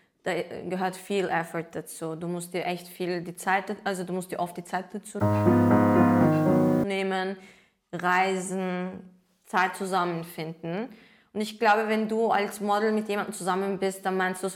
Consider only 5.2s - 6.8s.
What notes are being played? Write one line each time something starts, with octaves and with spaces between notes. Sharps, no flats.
G#2
F3 B3 F4
G#2
F3 B3 F4
D#3
F#3 B3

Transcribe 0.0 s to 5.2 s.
Da gehört viel Effort dazu. Du musst dir echt viel die Zeit, also du musst dir oft die Zeit dazu